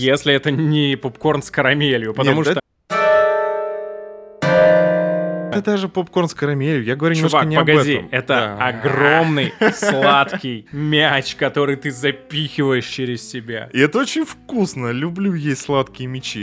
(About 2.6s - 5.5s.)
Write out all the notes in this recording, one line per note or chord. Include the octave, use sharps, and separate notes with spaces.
G#3 F#4 A4 D5 E5 G5
D#3 F3 F#3 B4 D5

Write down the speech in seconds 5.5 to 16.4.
это даже попкорн с карамелью. Я говорю немножко Чувак, не погоди, об этом. это Да. огромный сладкий мяч, который ты запихиваешь через себя. И это очень вкусно. Люблю есть сладкие мечи.